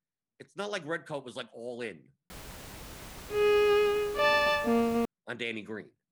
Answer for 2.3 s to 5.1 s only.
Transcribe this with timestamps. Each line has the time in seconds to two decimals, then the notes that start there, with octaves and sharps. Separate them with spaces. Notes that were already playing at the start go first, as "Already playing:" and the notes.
3.33 G#4
4.16 D5 A5
4.65 A#3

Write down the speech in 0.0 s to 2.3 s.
it's not like Redcoat was like all in